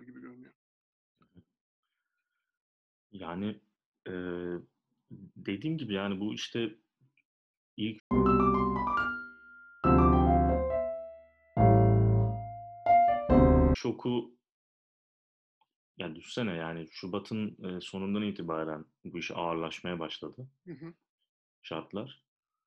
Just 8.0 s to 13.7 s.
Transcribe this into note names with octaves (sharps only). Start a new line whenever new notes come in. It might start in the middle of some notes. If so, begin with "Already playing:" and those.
C2 B2 G3 C6
E6
D6
C6
B5
D6
F6
D2 C3 F3 E6
D6
G5
F5
C5
E5
A1 A2 G3 F5
F5
D5
E1 D2 C3 C5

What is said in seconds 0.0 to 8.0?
gibi görünüyor. Yani e, dediğim gibi yani bu işte ilk